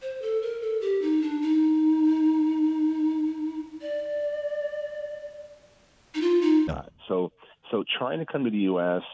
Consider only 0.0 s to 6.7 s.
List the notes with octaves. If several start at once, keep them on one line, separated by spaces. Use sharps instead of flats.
C5
A4
A#4
A4
G4
D#4
D4
D#4
D5
D#4
F4
D#4